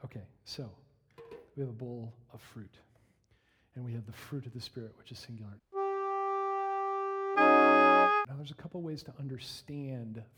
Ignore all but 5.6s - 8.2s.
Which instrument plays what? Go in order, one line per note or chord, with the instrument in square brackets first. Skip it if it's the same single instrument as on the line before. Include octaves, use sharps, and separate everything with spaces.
[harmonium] G4
[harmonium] F#3 C#4 D#4 [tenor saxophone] G#4